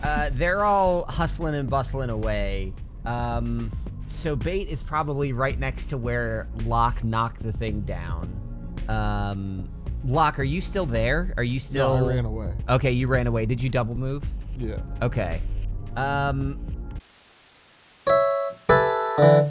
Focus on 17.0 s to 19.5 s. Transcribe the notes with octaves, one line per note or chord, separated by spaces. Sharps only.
C#5 E5
G4 A4 B4 E5 G#5 A5
D3 E3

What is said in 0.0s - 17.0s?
uh, they're all hustling and bustling away. Um, so Bait is probably right next to where Locke knocked the thing down. Um, Locke, are you still there? Are you still? No. I ran away. Okay, you ran away. Did you double move? Yeah. Okay. Um,